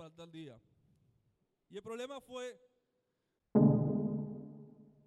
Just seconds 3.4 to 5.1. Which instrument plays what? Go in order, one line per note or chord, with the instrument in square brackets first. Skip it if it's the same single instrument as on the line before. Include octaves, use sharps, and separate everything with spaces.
[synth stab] E2 B2 D3 G#3 A3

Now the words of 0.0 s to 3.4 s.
para tal día. Y el problema fue